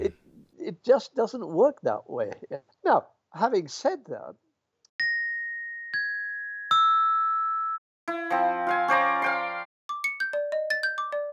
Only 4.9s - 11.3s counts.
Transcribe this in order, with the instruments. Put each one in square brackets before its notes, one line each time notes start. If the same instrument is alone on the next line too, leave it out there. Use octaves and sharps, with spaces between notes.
[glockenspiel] A#6
G#6
E6
[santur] E4
F3 C4
F4 F5 G#5
C#4 C5 D5 A#5
F5 G5 C6
[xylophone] D6
C#7
G6
D5
D#5
A6
G6
D6
D5